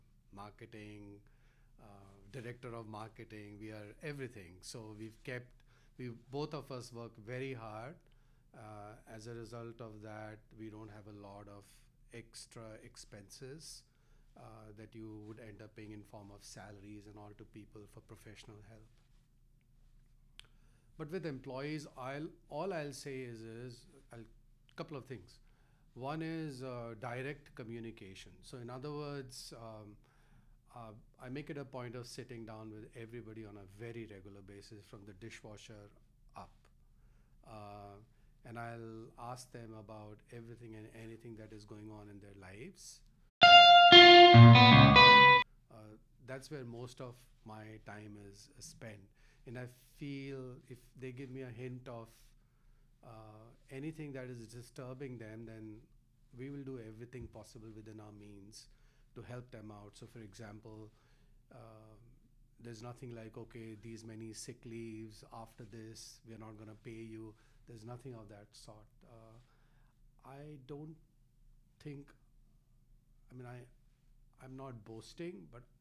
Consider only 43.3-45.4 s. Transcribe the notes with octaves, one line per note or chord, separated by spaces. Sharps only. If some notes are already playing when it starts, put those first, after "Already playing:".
F5
F4
A#2
B3
C#2
B4